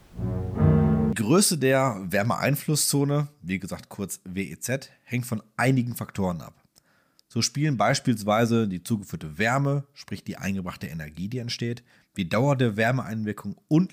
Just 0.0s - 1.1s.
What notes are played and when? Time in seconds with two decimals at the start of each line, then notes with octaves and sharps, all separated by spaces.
0.15 A#1 F#2
0.56 C#2 F#2 D#3 A3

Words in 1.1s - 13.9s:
Größe der Wärmeeinflusszone, wie gesagt kurz WEZ, hängt von einigen Faktoren ab. So spielen beispielsweise die zugeführte Wärme, sprich die eingebrachte Energie, die entsteht, die Dauer der Wärmeeinwirkung und